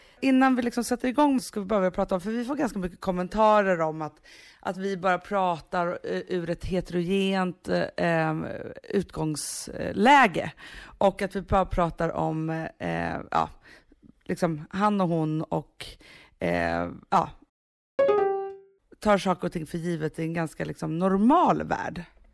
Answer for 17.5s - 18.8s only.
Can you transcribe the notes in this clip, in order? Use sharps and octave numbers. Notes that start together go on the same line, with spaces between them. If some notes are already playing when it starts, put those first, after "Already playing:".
C#5
G#4
G4